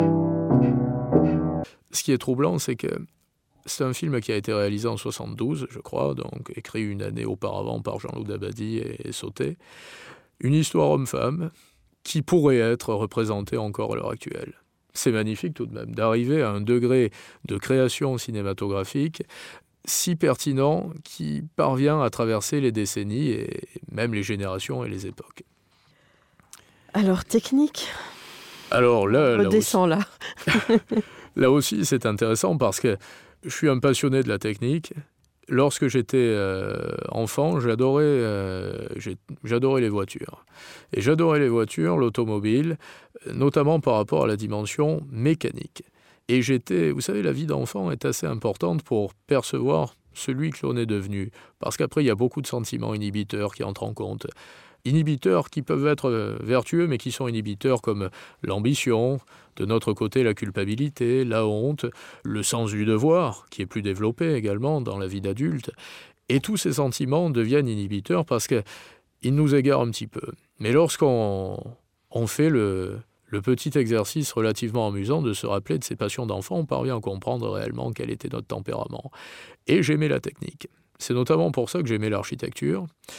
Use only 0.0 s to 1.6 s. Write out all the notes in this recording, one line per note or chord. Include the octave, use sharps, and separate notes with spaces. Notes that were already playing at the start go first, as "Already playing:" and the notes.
Already playing: G2 E3
C#2 B2
E2 D#3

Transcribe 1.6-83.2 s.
ce qui est troublant, c'est que c'est un film qui a été réalisé en 72, je crois, donc écrit une année auparavant par Jean-Loup Dabadi et, et Sauté. Une histoire homme-femme qui pourrait être représentée encore à l'heure actuelle. C'est magnifique tout de même d'arriver à un degré de création cinématographique si pertinent qui parvient à traverser les décennies et même les générations et les époques. Alors technique, Alors là, là aussi- là. Là aussi, c'est intéressant parce que je suis un passionné de la technique. lorsque j'étais euh, enfant, j'adorais, euh, j'adorais les voitures. Et j'adorais les voitures, l'automobile, notamment par rapport à la dimension mécanique. Et j'étais, vous savez, la vie d'enfant est assez importante pour percevoir celui que l'on est devenu. Parce qu'après, il y a beaucoup de sentiments inhibiteurs qui entrent en compte inhibiteurs qui peuvent être euh, vertueux, mais qui sont inhibiteurs comme l'ambition, de notre côté la culpabilité, la honte, le sens du devoir, qui est plus développé également dans la vie d'adulte. Et tous ces sentiments deviennent inhibiteurs parce qu'ils nous égarent un petit peu. Mais lorsqu'on on fait le, le petit exercice relativement amusant de se rappeler de ses passions d'enfant, on parvient à comprendre réellement quel était notre tempérament. Et j'aimais la technique. C'est notamment pour ça que j'aimais l'architecture.